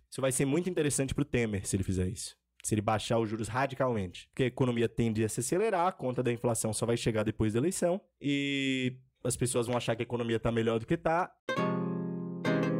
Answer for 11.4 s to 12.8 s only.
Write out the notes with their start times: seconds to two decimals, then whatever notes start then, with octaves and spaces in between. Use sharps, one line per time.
11.49 C5
11.57 C3 F3 G#3 C#5
12.45 C3 E3 G#3 C#4 C5
12.63 C5